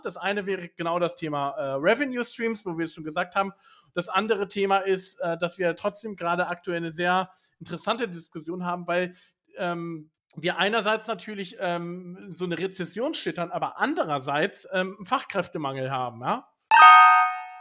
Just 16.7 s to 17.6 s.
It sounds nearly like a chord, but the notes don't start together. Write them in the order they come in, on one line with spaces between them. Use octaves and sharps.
A5 A#5 G6 D#6 F#5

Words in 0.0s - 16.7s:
Das eine wäre genau das Thema äh, Revenue Streams, wo wir es schon gesagt haben. Das andere Thema ist, äh, dass wir trotzdem gerade aktuell eine sehr interessante Diskussion haben, weil ähm, wir einerseits natürlich ähm, so eine Rezession schlittern, aber andererseits ähm, Fachkräftemangel haben, ja.